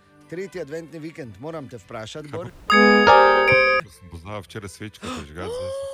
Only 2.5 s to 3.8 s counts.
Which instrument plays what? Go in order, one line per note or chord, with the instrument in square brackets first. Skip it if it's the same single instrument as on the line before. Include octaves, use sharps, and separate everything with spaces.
[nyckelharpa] G#3 B3 [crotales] D#6 G#6 C#7
[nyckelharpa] G4 C5 [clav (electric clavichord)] A#4 D5 G#5
[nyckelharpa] C5 [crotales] C#7 D7